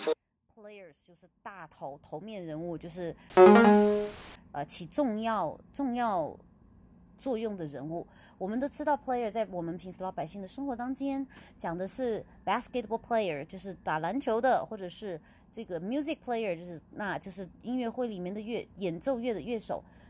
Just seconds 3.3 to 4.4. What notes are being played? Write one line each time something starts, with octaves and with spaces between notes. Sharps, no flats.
F#3
G#3
A#3
G#3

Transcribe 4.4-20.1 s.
呃起重要重要作用的人物。我们都知道，player 在我们平时老百姓的生活当中 讲的是 basketball player，就是打篮球的，或者是 这个 music player，就是那就是音乐会里面的乐演奏乐的乐手。